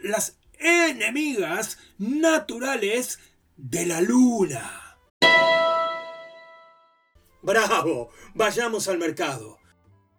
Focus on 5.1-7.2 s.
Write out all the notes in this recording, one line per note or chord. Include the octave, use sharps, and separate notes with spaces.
E5 B5